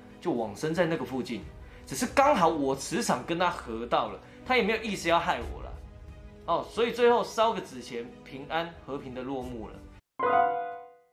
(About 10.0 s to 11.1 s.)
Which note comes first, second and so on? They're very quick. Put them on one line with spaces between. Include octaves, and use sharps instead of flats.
C6 B4 D#6 F5 F#5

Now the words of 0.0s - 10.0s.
就往生在那个附近。只是刚好我磁场跟她合到了，她也没有意思要害我了。哦，所以最后烧个纸钱，平安和平的落幕了。